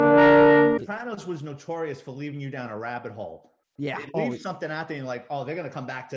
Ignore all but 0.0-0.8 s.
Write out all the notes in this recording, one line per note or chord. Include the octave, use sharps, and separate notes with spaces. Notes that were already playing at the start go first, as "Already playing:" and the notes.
Already playing: D3 A#3 D4
A#4